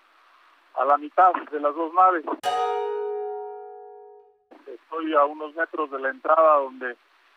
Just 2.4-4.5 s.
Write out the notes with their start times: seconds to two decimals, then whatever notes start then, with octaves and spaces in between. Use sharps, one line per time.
2.43 G#4 A#4 F#5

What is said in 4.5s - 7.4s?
Estoy a unos metros de la entrada donde